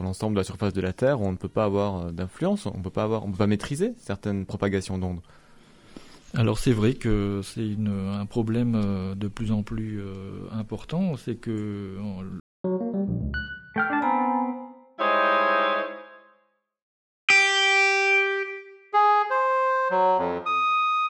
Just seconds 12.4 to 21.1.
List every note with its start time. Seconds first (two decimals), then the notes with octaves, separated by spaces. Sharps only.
12.64 F#3
12.81 A#3
12.94 G3
13.08 A#1
13.21 C#2
13.34 F#6
13.76 A3 G5 F6
13.90 D4 A5
14.02 B3 C4 G#5 A#5 B5
14.99 G3 G#3 D#4 E4 C5 C#5
17.30 G4
18.94 G#4
19.30 C5
19.90 F#3
20.18 F2
20.46 D#6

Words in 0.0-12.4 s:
l'ensemble de la surface de la Terre. Où on ne peut pas avoir euh, d'influence, on peut pas avoir, on peut pas maîtriser certaines propagations d'ondes. Alors c'est vrai que c'est un problème euh, de plus en plus euh, important, c'est que